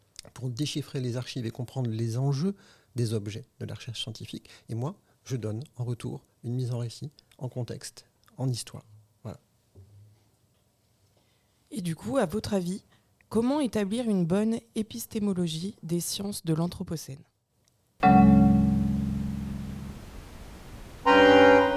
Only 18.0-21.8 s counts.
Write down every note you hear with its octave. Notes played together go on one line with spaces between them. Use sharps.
D2 A2 C#3 F#3 G#3 C#4
G2 C#4 B4 G5 A#5 C6